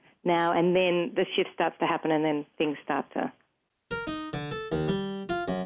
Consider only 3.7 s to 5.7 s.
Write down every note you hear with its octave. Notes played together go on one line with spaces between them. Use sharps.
A#4
D#4
D3
A4
D#2
G3
F4
F#2